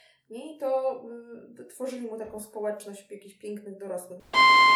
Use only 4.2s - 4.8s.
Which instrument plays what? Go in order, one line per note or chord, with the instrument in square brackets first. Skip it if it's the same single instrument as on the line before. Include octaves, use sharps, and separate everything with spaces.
[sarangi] C6